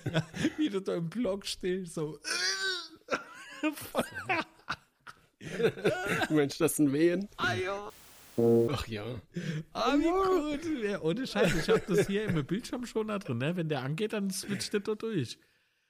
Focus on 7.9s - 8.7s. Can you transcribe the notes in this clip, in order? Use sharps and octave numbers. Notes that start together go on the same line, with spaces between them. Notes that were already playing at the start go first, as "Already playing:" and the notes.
A#2